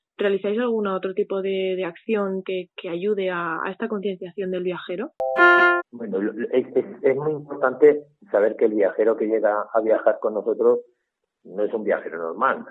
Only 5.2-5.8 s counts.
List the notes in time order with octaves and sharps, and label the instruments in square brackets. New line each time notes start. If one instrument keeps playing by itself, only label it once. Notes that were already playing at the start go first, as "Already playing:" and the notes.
Already playing: [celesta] C5 E5 G5
[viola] F4